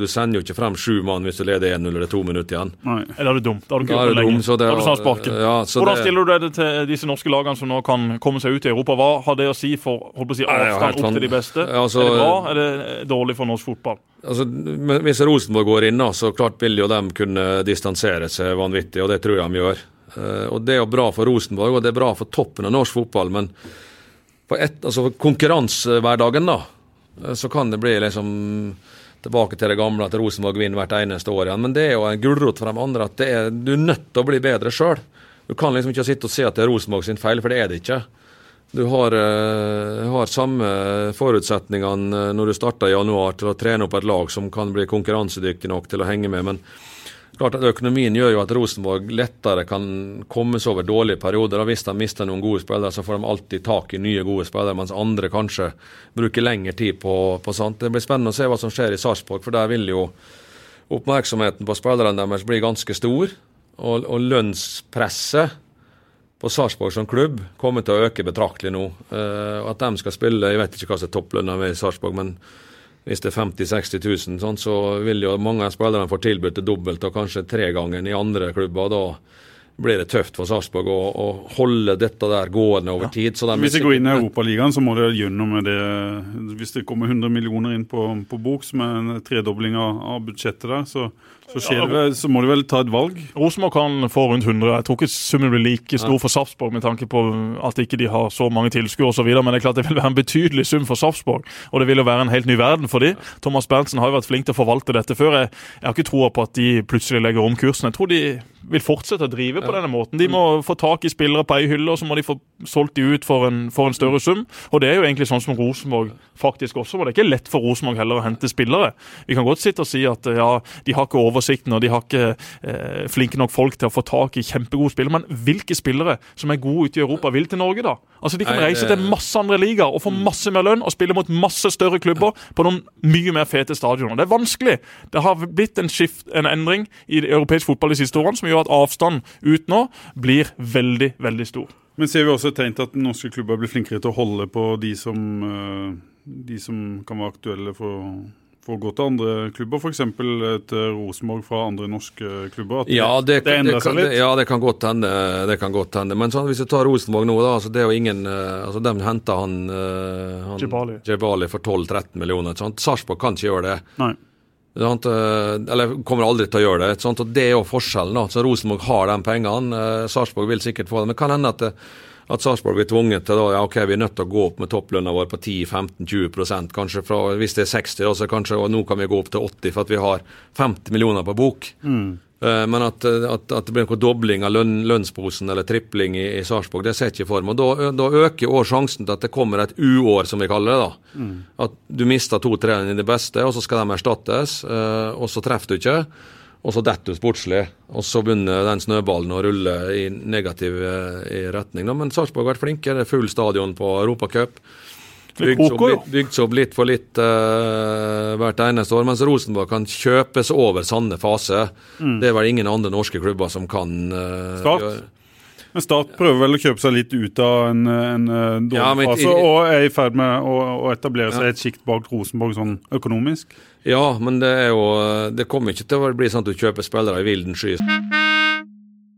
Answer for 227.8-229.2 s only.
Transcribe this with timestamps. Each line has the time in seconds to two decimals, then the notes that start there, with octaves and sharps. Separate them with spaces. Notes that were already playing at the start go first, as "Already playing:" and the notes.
Already playing: G#3
227.88 D#4
228.12 D#4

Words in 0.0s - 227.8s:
Du sender jo ikke frem sju mann hvis du leder 1-0 eller to minutter igjen. Nei. Eller er det dumt? Da har du ikke gjort det lenge. Da har du snart sparken. Ja, Hvordan stiller du deg til disse norske lagene som nå kan komme seg ut i Europa? Hva har det å si for holdt på å si, avstand opp til de beste? Altså, er det bra, eller er dårlig for norsk fotball? Altså, hvis Rosenborg går inn, så klart vil jo dem kunne distansere seg vanvittig, og det tror jeg de gjør. Uh, og Det er jo bra for Rosenborg, og det er bra for toppen av norsk fotball. Men på et, altså konkurransehverdagen, da, uh, så kan det bli liksom tilbake til det gamle at Rosenborg vinner hvert eneste år igjen. Men det er jo en gulrot for de andre at er, du er nødt til å bli bedre sjøl. Du kan liksom ikke sitte og se at det er Rosenborg sin feil, for det er det ikke. Du har, uh, har samme forutsetningene når du starter i januar til å trene opp et lag som kan bli konkurransedyktig nok til å henge med. men klart at Økonomien gjør jo at Rosenborg lettere kan komme seg over dårlige perioder. og Hvis de mister noen gode spillere, så får de alltid tak i nye gode spillere, mens andre kanskje bruker lengre tid på, på sånt. Det blir spennende å se hva som skjer i Sarpsborg, for der vil jo oppmerksomheten på spillerne deres bli ganske stor. Og, og lønnspresset på Sarpsborg som klubb kommer til å øke betraktelig nå. Uh, at de skal spille Jeg vet ikke hva som er topplønna ved Sarpsborg, men hvis det er 50 000-60 000, sånn, så vil jo mange av spillerne få tilbudt det dobbelt og kanskje tre ganger i andre klubber. Da blir det tøft for Sarpsborg å, å, holde dette der gående over ja. tid. De hvis de går inn i Europaligaen, så må de gjennom med det Hvis det kommer 100 millioner inn på, på bok, som er en tredobling av, av budsjettet der, så så, det, så, må de vel ta et valg? Rosenborg kan få rundt 100. Jeg tror ikke summen blir like stor for Sarpsborg med tanke på at ikke de har så mange tilskuere osv. Men det er klart det vil være en betydelig sum for Sarpsborg. Og det vil jo være en helt ny verden for dem. Thomas Berntsen har jo vært flink til å forvalte dette før. Jeg, jeg har ikke troa på at de plutselig legger om kursen. Jeg tror de vil fortsette å drive på denne måten. De må få tak i spillere på ei hylle, og så må de få solgt de ut for en, for en større sum. Og det er jo egentlig sånn som Rosenborg faktisk også må. Det er ikke lett for Rosenborg heller å hente spillere. Vi kan godt sitte og si at ja, de har ikke oversikten og de har ikke eh, flinke nok folk til å få tak i kjempegode spillere. Men hvilke spillere som er gode ute i Europa, vil til Norge, da? Altså De kan reise til masse andre ligaer og få mm. masse mer lønn og spille mot masse større klubber på noen mye mer fete stadioner. Det er vanskelig. Det har blitt en, skift, en endring i europeisk fotball de siste årene som gjør at avstanden ut nå blir veldig, veldig stor. Men ser vi også et tegn til at norske klubber blir flinkere til å holde på de som, eh, de som kan være aktuelle for for å gå til andre klubber, f.eks. til Rosenborg fra andre norske klubber? ja, det, det, det, kan, ja, det kan godt hende. Det kan godt hende. Men sånn, hvis vi tar Rosenborg nå, da, altså det er jo ingen eh, altså De henta han, han Jebali for 12-13 millioner. Sarpsborg kan ikke gjøre det. Nei. Eh, eller kommer aldri til å gjøre det. Sant? og Det er jo forskjellen. da, så Rosenborg har de pengene. Eh, Sarpsborg vil sikkert få det. Men kan hende at, at Sarpsborg blir tvunget til da, ja, ok, vi er nødt til å gå opp med topplønna vår på 10-15-20 Kanskje fra, Hvis det er 60, da, så kanskje og nå kan vi gå opp til 80 for at vi har 50 millioner på bok. Mm. Eh, men at, at, at, det blir noen dobling av lønn, lønnsposen eller tripling i, i Sarpsborg, det ser jeg ikke for meg. Da, da øker òg sjansen til at det kommer et uår, som vi kaller det. da. Mm. At du mister to trenere i det beste, og så skal de erstattes, eh, og så treffer du ikke. Og så detter du sportslig, og så begynner den snøballen å rulle i negativ eh, i retning. Da. Men Sarpsborg har vært flinke. Det er full stadion på Europacup. Bygd opp, litt, opp litt for litt uh, hvert eneste år. Mens Rosenborg kan kjøpes over sanne fase. Mm. Det er vel ingen andre norske klubber som kan uh, Start. gjøre. Men Start prøver vel å kjøpe seg litt ut av en, en eh, dårlig ja, fase, og er i ferd med å, å etablere seg ja. et sjikt bak Rosenborg sånn økonomisk? Ja, men det er jo Det kommer ikke til å bli sånn at du kjøper spillere i vilden sky i